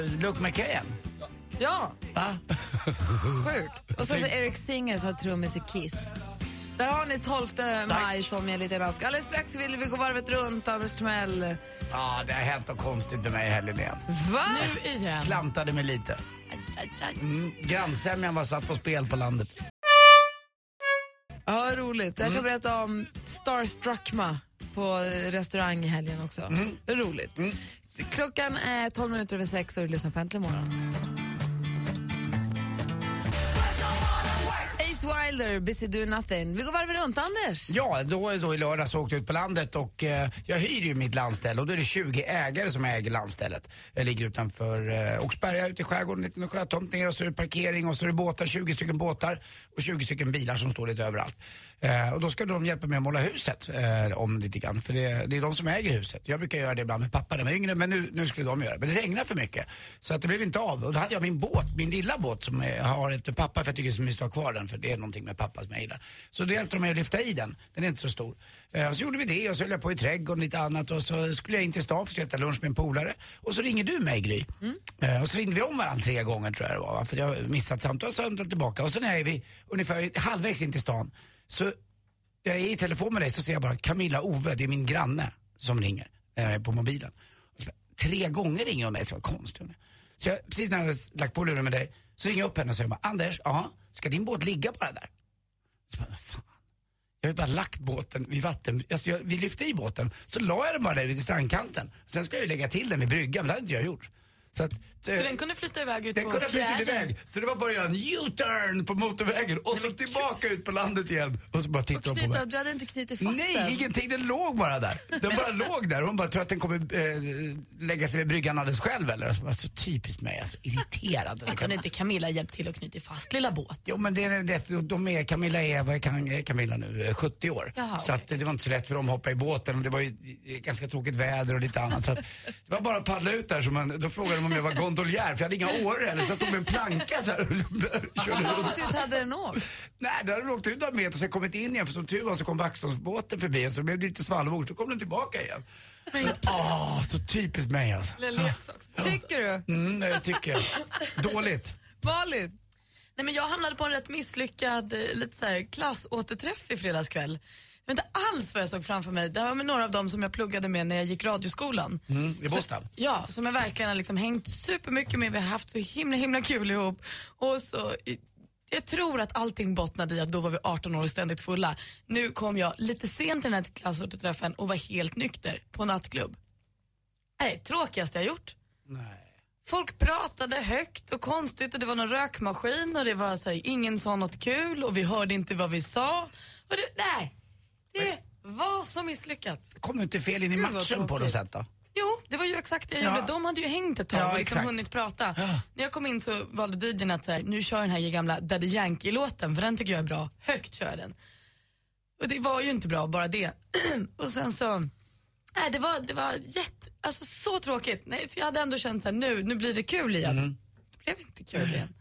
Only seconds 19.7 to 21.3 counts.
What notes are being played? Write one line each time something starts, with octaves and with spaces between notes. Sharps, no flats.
D5
C#5